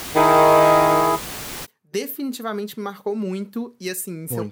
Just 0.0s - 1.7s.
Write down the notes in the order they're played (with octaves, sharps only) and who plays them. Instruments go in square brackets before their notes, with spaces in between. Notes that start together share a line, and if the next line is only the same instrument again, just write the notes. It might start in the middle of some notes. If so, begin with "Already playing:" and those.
[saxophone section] D#3 [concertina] E4 G#4